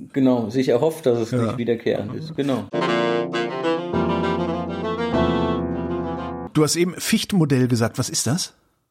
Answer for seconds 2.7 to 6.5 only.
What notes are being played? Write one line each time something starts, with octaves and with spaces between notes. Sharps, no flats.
A#2 D3 F3 C4 E4
C3
A#2
A#2
C3
E3
F3
F2 E3 G3 A#3 F4
G3
G3
F3
E3
F3
G3
A3
A#3
E2 C3 F3 A3 A#3 E4
G3
F3
E3
F3